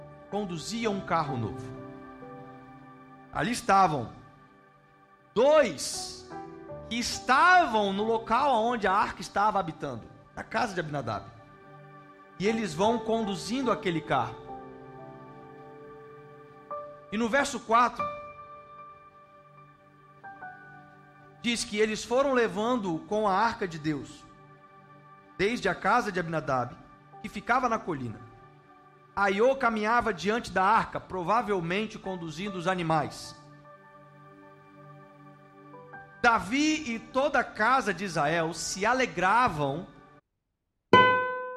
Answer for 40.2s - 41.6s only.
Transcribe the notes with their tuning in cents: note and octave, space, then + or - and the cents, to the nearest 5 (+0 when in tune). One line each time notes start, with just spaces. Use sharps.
B4 +40